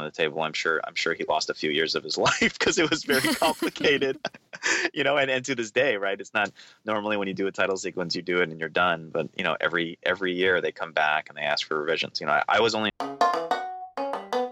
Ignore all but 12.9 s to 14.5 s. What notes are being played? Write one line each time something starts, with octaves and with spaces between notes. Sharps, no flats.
C#3
F4
E3
F#4
C#4
G3
B3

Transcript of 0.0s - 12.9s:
the table, I'm sure I'm sure he lost a few years of his life because it was very complicated. you know, and, and to this day, right? It's not normally when you do a title sequence, you do it and you're done. But you know, every every year they come back and they ask for revisions. You know, I, I was only